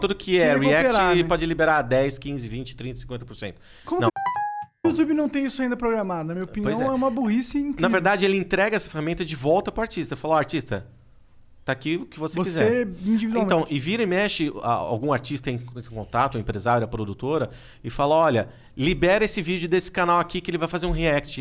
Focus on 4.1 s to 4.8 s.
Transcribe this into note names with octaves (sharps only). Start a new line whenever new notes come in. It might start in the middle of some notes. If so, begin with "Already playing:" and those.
G5
B5
G#5